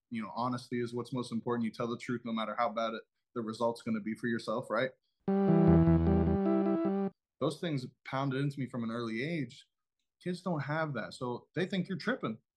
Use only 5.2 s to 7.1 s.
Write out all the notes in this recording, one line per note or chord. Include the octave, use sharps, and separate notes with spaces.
G3
E3
E2
E2
G3
G3
E4
E4
G3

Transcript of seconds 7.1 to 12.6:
Those things pounded into me from an early age. Kids don't have that, so they think you're tripping.